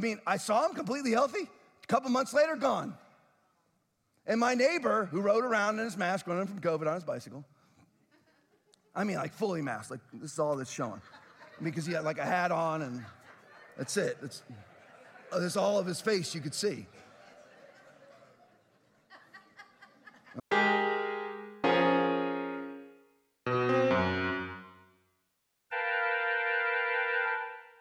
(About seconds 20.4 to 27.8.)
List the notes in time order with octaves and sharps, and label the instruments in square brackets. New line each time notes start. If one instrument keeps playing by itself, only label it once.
[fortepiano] G#3 G4 G#4 A#4
F3 C#4 F4 G#4 A#4
[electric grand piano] B2
C4
F#2
[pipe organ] A#4 B4 F5 G5 A5